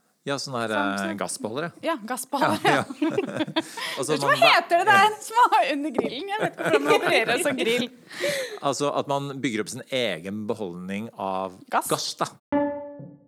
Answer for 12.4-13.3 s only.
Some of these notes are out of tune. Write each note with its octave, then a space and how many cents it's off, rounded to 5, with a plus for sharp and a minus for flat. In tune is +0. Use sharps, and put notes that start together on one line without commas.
D4 -35 A5 +10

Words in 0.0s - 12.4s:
Ja, sånne her sånn, gassbeholdere. Ja, gassbeholdere. Ja, ja. altså, hva heter det der som har under grillen? Jeg vet ikke hvordan man opererer som grill. Altså at man bygger opp sin egen beholdning av gass, gass da.